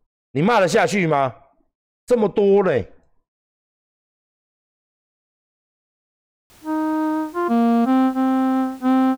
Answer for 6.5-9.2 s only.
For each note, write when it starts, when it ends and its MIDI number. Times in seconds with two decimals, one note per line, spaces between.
6.64 7.28 63
7.34 7.47 65
7.49 7.85 58
7.87 8.08 60
8.15 8.75 60
8.83 9.12 60